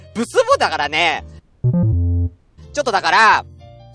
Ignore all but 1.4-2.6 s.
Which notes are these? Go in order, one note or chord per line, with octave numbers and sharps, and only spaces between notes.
B2
F3
A2
F2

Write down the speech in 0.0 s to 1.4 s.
ブスボだからね、